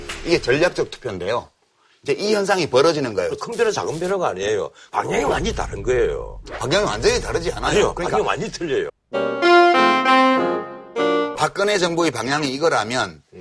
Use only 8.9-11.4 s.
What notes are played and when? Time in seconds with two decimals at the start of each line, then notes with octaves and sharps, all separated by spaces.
9.12 B2 G3 A#3 C#4
9.43 F4
9.74 G#2 F3 A3 C4
10.05 C4
10.35 F#2 C#3 F3 G#3
10.96 A#2 F#3 A#3 D4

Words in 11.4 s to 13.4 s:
박근혜 정부의 방향이 이거라면